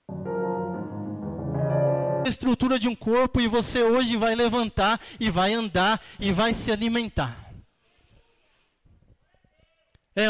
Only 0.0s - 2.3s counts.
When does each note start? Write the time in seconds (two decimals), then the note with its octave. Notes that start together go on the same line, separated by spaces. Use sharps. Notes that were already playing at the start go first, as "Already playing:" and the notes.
0.09 F#2
0.25 F3 A#4
0.42 F3
0.57 F3
0.74 G#2
0.90 G#2
1.06 G#2
1.22 E2
1.38 C#3
1.54 C#3 D#5
1.70 F3 D5
1.86 F3
2.02 C#3